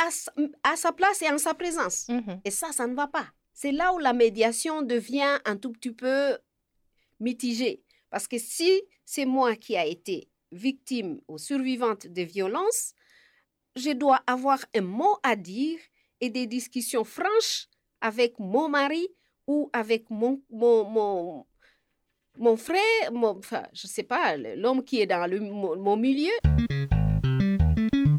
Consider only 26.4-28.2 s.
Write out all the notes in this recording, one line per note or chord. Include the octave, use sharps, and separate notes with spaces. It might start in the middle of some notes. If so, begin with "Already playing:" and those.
D2
A#3
C#3
G#1
C3
G3
D#2
A3
C#4
D3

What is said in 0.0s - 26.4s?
à, sa- à sa place et en sa présence. Mhm. Et ça, ça ne va pas. C'est là où la médiation devient un tout petit peu mitigée. Parce que si c'est moi qui a été victime ou survivante de violences, je dois avoir un mot à dire et des discussions franches avec mon mari ou avec mon, mon, mon, mon frère, mon, enfin, je ne sais pas, l'homme qui est dans le, mon, mon milieu.